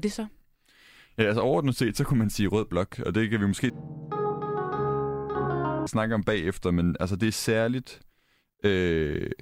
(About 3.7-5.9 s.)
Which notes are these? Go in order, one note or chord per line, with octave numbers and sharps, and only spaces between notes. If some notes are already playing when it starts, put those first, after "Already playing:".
Already playing: F#1 F#2 D#3
F#1 F#2 D#3 G#4
G#4
F#4
C#2 C#3 G#3 G#4
G#4
C#2 C#3 G#3 F#4
F4
D#4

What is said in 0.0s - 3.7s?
det så? Ja, altså overordnet set, så kunne man sige rød blok, og det kan vi måske